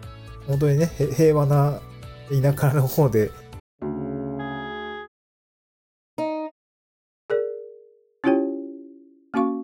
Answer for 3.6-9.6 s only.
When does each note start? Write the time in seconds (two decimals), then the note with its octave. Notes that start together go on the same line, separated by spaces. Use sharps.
3.82 D2 C#3
4.39 G#4
6.18 D#4
7.30 G#4 A#4 D5
8.24 C#4 E4 F4 G4 C#5 G5
9.34 A#3 C#4 F#4 F5 C#6